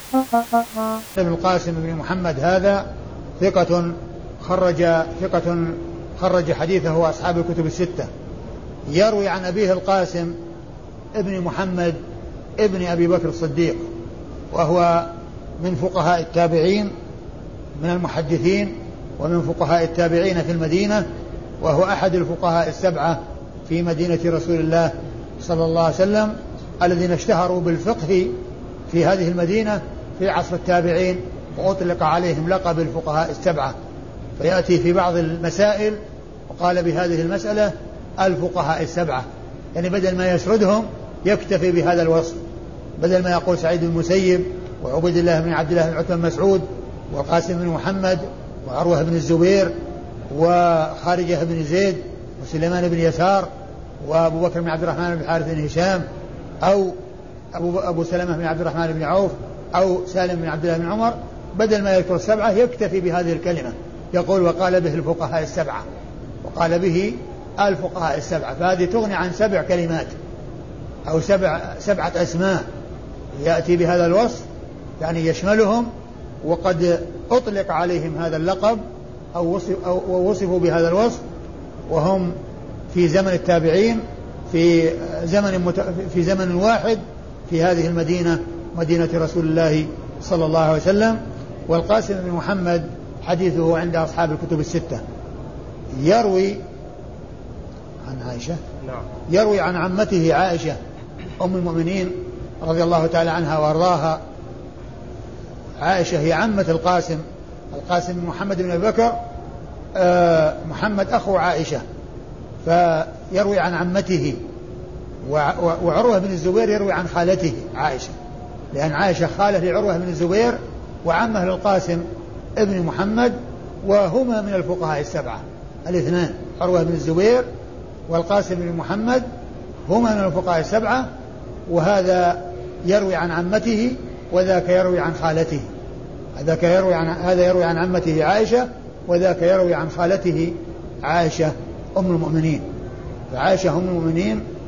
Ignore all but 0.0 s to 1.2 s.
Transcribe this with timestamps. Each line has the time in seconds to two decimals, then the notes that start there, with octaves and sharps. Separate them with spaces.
0.14 C4
0.33 A#3
0.53 A#3
0.72 A3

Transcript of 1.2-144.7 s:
بن القاسم بن محمد هذا ثقة خرج ثقة خرج حديثه أصحاب الكتب الستة. يروي عن أبيه القاسم ابن محمد ابن أبي بكر الصديق وهو من فقهاء التابعين من المحدثين ومن فقهاء التابعين في المدينة وهو أحد الفقهاء السبعة في مدينة رسول الله صلى الله عليه وسلم الذين اشتهروا بالفقه في هذه المدينة في عصر التابعين وأطلق عليهم لقب الفقهاء السبعة. فيأتي في بعض المسائل وقال بهذه المسألة الفقهاء السبعة. يعني بدل ما يسردهم يكتفي بهذا الوصف. بدل ما يقول سعيد المسيب وعبيد الله بن عبد الله بن عثمان مسعود وقاسم بن محمد وعروة بن الزبير وخارجة بن زيد وسليمان بن يسار وأبو بكر بن عبد الرحمن بن الحارث بن هشام أو أبو, أبو سلمة بن عبد الرحمن بن عوف أو سالم بن عبد الله بن عمر بدل ما يذكر السبعة يكتفي بهذه الكلمة. يقول وقال به الفقهاء السبعة. وقال به الفقهاء السبعة. فهذه تغني عن سبع كلمات أو سبع سبعة أسماء. يأتي بهذا الوصف يعني يشملهم وقد أطلق عليهم هذا اللقب أو, وصف أو وصفوا بهذا الوصف وهم في زمن التابعين في زمن مت... في زمن واحد في هذه المدينة مدينة رسول الله صلى الله عليه وسلم. والقاسم بن محمد حديثه عند أصحاب الكتب الستة. يروي عن عائشة. نعم. يروي عن عمته عائشة أم المؤمنين رضي الله تعالى عنها وأرضاها. عائشة هي عمة القاسم القاسم بن محمد بن أبي بكر آه محمد أخو عائشة. فيروي عن عمته وعروة بن الزبير يروي عن خالته عائشة. لأن عائشة خالة لعروة بن الزبير وعمه للقاسم ابن محمد وهما من الفقهاء السبعة. الاثنان عروة بن الزبير والقاسم بن محمد هما من الفقهاء السبعة وهذا يروي عن عمته وذاك يروي عن خالته. هذاك يروي عن هذا يروي عن عمته عائشة وذاك يروي عن خالته عائشة. أم المؤمنين. فعائشة أم المؤمنين